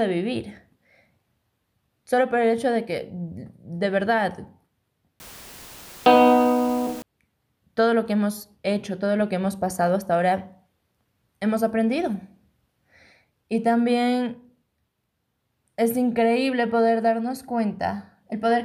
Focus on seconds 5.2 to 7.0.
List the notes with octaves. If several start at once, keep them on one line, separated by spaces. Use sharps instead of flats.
B3 D#4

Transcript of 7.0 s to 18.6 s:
todo lo que hemos hecho, todo lo que hemos pasado hasta ahora, hemos aprendido. Y también es increíble poder darnos cuenta, el poder